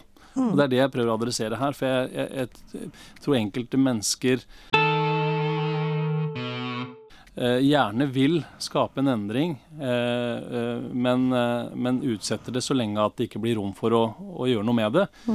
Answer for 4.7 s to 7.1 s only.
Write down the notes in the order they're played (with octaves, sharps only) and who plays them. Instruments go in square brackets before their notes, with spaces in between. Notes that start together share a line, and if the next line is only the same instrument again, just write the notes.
[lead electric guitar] D#3 [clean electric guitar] A4
[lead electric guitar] B2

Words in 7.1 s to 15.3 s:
gjerne vil skape en endring, eh, eh, men, eh, men utsetter det så lenge at det ikke blir rom for å, å gjøre noe med det.